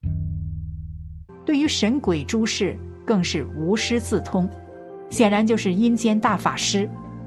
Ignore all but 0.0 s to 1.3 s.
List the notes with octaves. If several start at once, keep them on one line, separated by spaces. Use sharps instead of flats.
D1 F#2 D#3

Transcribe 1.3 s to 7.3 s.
对于神鬼诸事更是无师自通。显然就是阴间大法师，